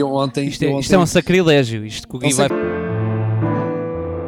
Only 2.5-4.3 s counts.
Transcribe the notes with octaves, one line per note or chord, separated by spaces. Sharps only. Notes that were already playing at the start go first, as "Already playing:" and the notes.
Already playing: F3 A3 D4 F4 C5
F2
A2
E3 B3 D4
F2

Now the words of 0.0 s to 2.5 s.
eu ontem. isto é, eu isto é um ontem- sacrilégio isto que o Gui um vai